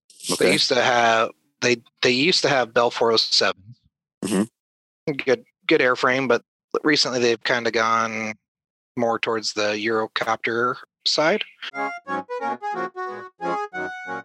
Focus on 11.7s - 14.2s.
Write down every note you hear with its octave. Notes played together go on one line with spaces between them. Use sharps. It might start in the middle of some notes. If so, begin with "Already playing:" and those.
C#3 G#3 C#4 F5
G#2 F#3 C#4 C#5
B4
B2 A#3 C#4 A#4
G#4
C#3 F3 A#3 F#4
F#4
A#2 G#3 B3
F2 F3 G#3 C#4 G#4
F#2 D#3 F#3 F#5
A#2 F#3 A#3 C#4